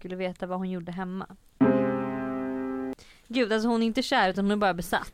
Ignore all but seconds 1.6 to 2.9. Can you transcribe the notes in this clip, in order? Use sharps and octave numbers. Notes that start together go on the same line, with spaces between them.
C3 G#3 C4